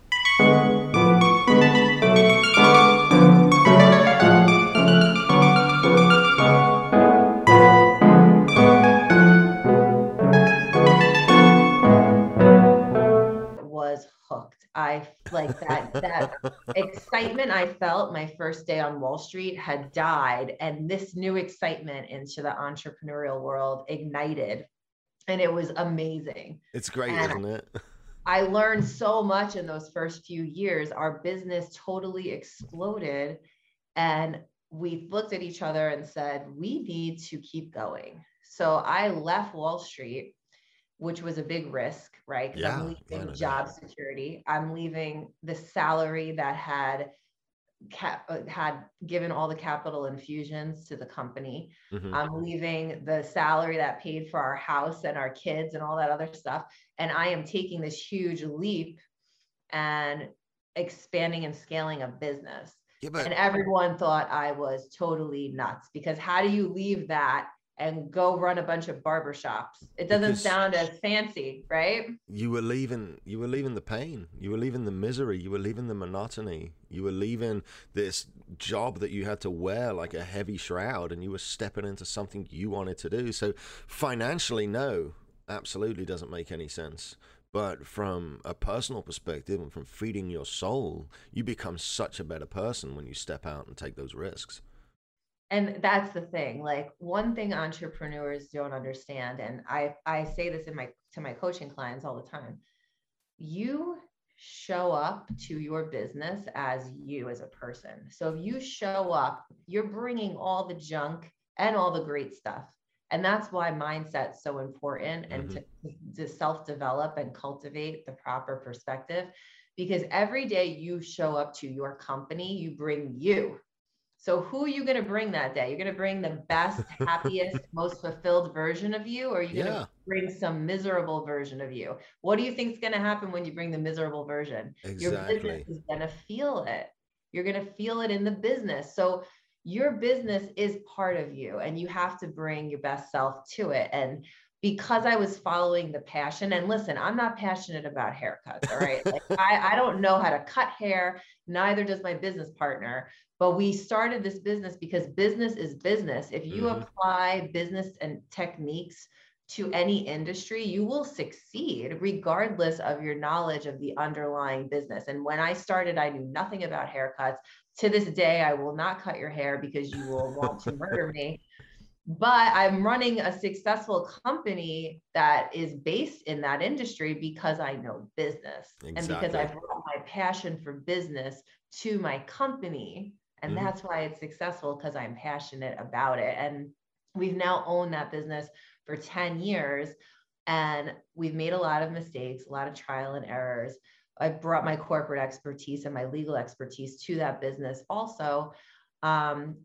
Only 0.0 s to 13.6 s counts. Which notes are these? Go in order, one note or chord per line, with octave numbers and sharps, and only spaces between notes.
B5
C#6
D3 G#3 B3
A2 F3 B3 D6
C#6
D3 G#3 B3 B5
A5
B5
B2 F#3 A3 D6
C#6
C#6
F6
D3 G#3 B3 D6
C#6
D6
D3 F3 B3 D6
C#6
C#3 F#3 A3 B5
D5
C#5
F5
A2 F3 G#3 F#5
D6
C#3 F3 A3 F6
F#6
F6
D6
D3 F#3 B3 C#6
D6
F6
D6
C#3 F3 B3 C#6
D6
F6
D6
C#3 G#3 B3 C#6
A2 G#3 B3
A2 F3 B3 B5
D3 F3 G#3 B3
D6
A2 G#3 B3 C#6
G#5
A2 F3 A3 F#5
B2 G#3 B3
C#3 F#3 A3
G#5
G#5
D3 F3 G#3 B3 C#6
B5
A5
A5
D3 F3 B3 C#6
A2 G#3 B3
A2 F#3 B3
B2 A3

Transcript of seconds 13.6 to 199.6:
was hooked. I like that, that excitement I felt my first day on Wall Street had died. And this new excitement into the entrepreneurial world ignited and it was amazing. It's great, and isn't it? I learned so much in those first few years. Our business totally exploded. And we looked at each other and said, we need to keep going. So I left Wall Street, which was a big risk, right? Yeah, I'm leaving job security. I'm leaving the salary that had cap, uh, had given all the capital infusions to the company. Mm-hmm. I'm leaving the salary that paid for our house and our kids and all that other stuff. And I am taking this huge leap and expanding and scaling a business. Yeah, but- and everyone thought I was totally nuts because how do you leave that and go run a bunch of barbershops. It doesn't because sound as fancy, right? You were leaving you were leaving the pain. You were leaving the misery. You were leaving the monotony. You were leaving this job that you had to wear like a heavy shroud and you were stepping into something you wanted to do. So financially no, absolutely doesn't make any sense. But from a personal perspective and from feeding your soul, you become such a better person when you step out and take those risks and that's the thing like one thing entrepreneurs don't understand and i i say this in my to my coaching clients all the time you show up to your business as you as a person. So if you show up you're bringing all the junk and all the great stuff. And that's why mindset's so important and mm-hmm. to, to self-develop and cultivate the proper perspective because every day you show up to your company you bring you so who are you going to bring that day? You're going to bring the best, happiest, most fulfilled version of you, or are you going to bring some miserable version of you? What do you think is going to happen when you bring the miserable version? Exactly. Your business is going to feel it. You're going to feel it in the business. So your business is part of you and you have to bring your best self to it. And because I was following the passion. And listen, I'm not passionate about haircuts. All right. Like I, I don't know how to cut hair. Neither does my business partner. But we started this business because business is business. If you mm-hmm. apply business and techniques to any industry, you will succeed regardless of your knowledge of the underlying business. And when I started, I knew nothing about haircuts. To this day, I will not cut your hair because you will want to murder me but I'm running a successful company that is based in that industry because I know business exactly. and because I've brought my passion for business to my company. And mm-hmm. that's why it's successful because I'm passionate about it. And we've now owned that business for 10 years. And we've made a lot of mistakes, a lot of trial and errors. I brought my corporate expertise and my legal expertise to that business also. Um,